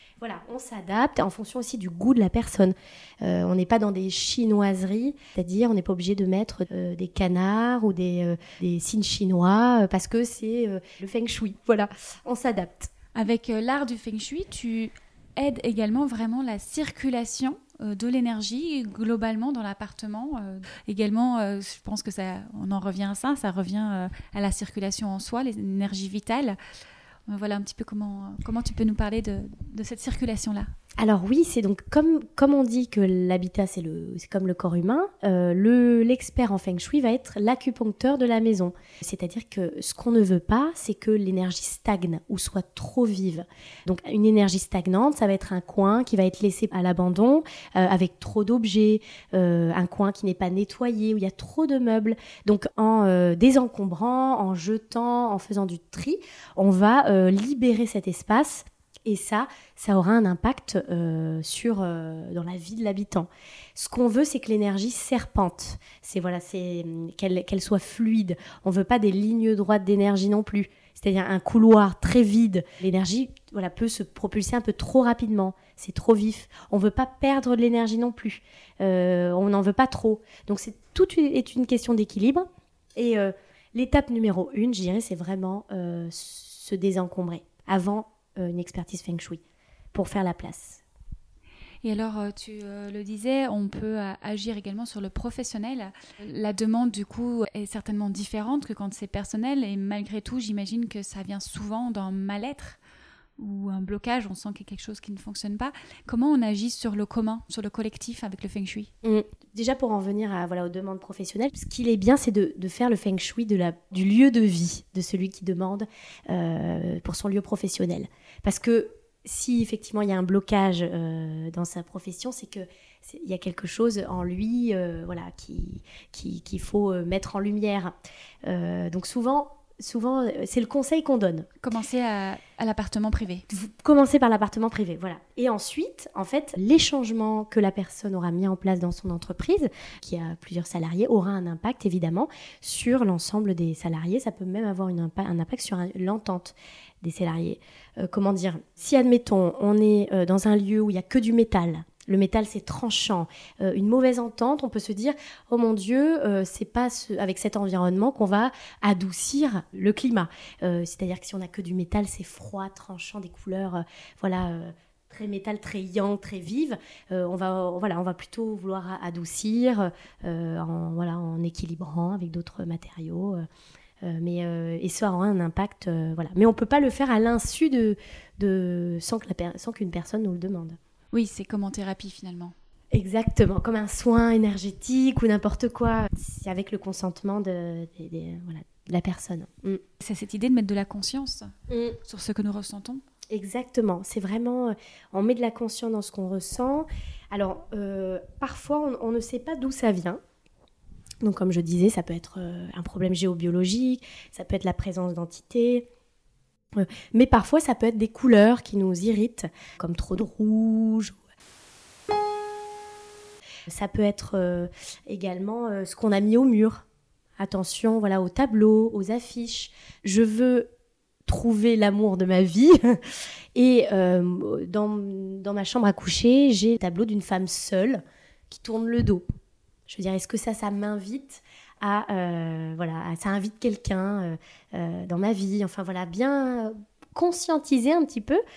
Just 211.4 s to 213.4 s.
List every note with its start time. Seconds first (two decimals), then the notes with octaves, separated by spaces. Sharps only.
212.09 G#4 G#5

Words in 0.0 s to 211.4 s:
Voilà, on s'adapte en fonction aussi du goût de la personne. Euh, on n'est pas dans des chinoiseries, c'est-à-dire on n'est pas obligé de mettre euh, des canards ou des, euh, des chinois parce que c'est le feng shui. Voilà, on s'adapte. Avec l'art du feng shui, tu aides également vraiment la circulation de l'énergie globalement dans l'appartement. également, je pense que ça, on en revient à ça, ça revient à la circulation en soi, l'énergie vitale. Voilà un petit peu comment, comment tu peux nous parler de, de cette circulation-là. Alors oui, c'est donc comme comme on dit que l'habitat c'est le comme le corps humain, euh, le l'expert en feng shui va être l'acupuncteur de la maison. C'est-à-dire que ce qu'on ne veut pas, c'est que l'énergie stagne ou soit trop vive. Donc une énergie stagnante, ça va être un coin qui va être laissé à l'abandon euh, avec trop d'objets, euh, un coin qui n'est pas nettoyé où il y a trop de meubles. Donc en désencombrant, en jetant, en faisant du tri, on va libérer cet espace et ça, ça aura un impact euh, sur euh, dans la vie de l'habitant. Ce qu'on veut, c'est que l'énergie serpente. C'est voilà, c'est qu'elle qu'elle soit fluide. On veut pas des lignes droites d'énergie non plus. C'est-à-dire un couloir très vide. L'énergie, voilà, peut se propulser un peu trop rapidement. C'est trop vif. On veut pas perdre de l'énergie non plus. Euh, on n'en veut pas trop. Donc c'est tout est une question d'équilibre. Et l'étape numéro une, je dirais, c'est vraiment se désencombrer avant euh, une expertise feng shui pour faire la place. Et alors, euh, tu euh, le disais, on peut agir également sur le professionnel. La demande, du coup, est certainement différente que quand c'est personnel. Et malgré tout, j'imagine que ça vient souvent d'un mal-être ou un blocage, on sent qu'il y a quelque chose qui ne fonctionne pas. Comment on agit sur le commun, sur le collectif avec le feng shui? Mmh. Déjà pour en venir à, voilà, aux demandes professionnelles, ce qu'il est bien, c'est de, de, faire le feng shui de la, du lieu de vie de celui qui demande euh, pour son lieu professionnel. Parce que si effectivement il y a un blocage euh, dans sa profession, c'est que il y a quelque chose en lui, euh, voilà, qui qu'il qui faut mettre en lumière. Donc souvent, souvent, euh, c'est le conseil qu'on donne. Commencer à, l'appartement privé. Commencer par l'appartement privé, voilà. Et ensuite, en fait, les changements que la personne aura mis en place dans son entreprise, qui a plusieurs salariés, aura un impact évidemment sur l'ensemble des salariés. Ça peut même avoir un impact sur l'entente des salariés. Euh, comment dire? Si, admettons, on est euh, dans un lieu où il n'y a que du métal, le métal c'est tranchant, euh, une mauvaise entente, on peut se dire oh mon Dieu, euh, c'est pas avec cet environnement qu'on va adoucir le climat. Euh, c'est-à-dire que si on a que du métal, c'est froid, tranchant, des couleurs, voilà. très métal, très yang, très vive, on va voilà, on va plutôt vouloir adoucir, en voilà, en équilibrant avec d'autres matériaux. mais et ça aura un impact voilà mais on peut pas le faire à l'insu de sans que la sans qu'une personne nous le demande oui, c'est comme en thérapie finalement. Exactement, comme un soin énergétique ou n'importe quoi. C'est avec le consentement de, la personne. Mm. C'est cette idée de mettre de la conscience mm. sur ce que nous ressentons. Exactement, c'est vraiment, euh, on met de la conscience dans ce qu'on ressent. Alors, euh, parfois, on, ne sait pas d'où ça vient. Donc comme je disais, ça peut être un problème géobiologique, ça peut être la présence d'entités, mais parfois ça peut être des couleurs qui nous irritent, comme trop de rouge.